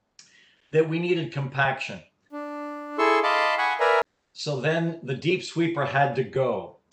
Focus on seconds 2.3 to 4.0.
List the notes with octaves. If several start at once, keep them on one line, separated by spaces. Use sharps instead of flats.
D4
E4 G#4 A4 C6 C#6 E6
D#5 F5 A5 B5 C6 D6
F#5 G#5 B5 C#6
A#4 B4 D5 E5 G#5 A#5